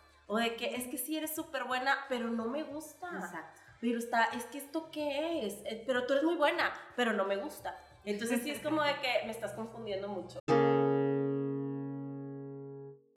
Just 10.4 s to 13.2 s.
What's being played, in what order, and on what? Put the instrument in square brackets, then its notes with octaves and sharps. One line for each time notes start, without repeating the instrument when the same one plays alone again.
[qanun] C#3 A#3 G#4 A4